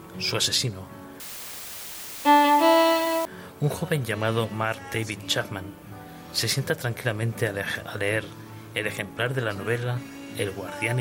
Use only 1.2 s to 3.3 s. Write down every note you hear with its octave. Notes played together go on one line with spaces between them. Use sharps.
D4
E4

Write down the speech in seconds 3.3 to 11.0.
un joven llamado Mark David Chapman, se sienta tranquilamente a, le- a leer el ejemplar de la novela El guardián